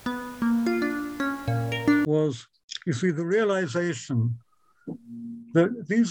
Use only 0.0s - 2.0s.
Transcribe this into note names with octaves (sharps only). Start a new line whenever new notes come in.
B3
A#3
F4
D4
C#4
A#2
A#4
D4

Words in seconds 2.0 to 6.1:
was, you see, the realization that these